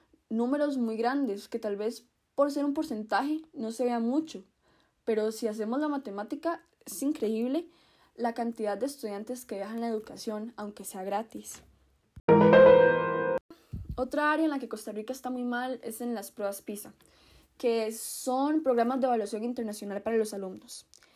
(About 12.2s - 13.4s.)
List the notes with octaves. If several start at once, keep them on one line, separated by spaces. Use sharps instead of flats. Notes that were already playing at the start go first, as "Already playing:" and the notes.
G#2 E3 A#4
B4
C5
B4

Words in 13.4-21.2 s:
Otra área en la que Costa Rica está muy mal es en las pruebas PISA, que son programas de evaluación internacional para los alumnos.